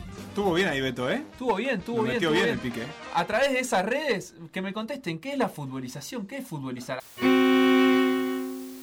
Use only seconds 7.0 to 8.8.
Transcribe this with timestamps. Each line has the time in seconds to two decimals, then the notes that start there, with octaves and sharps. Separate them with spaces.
7.19 C4 F#4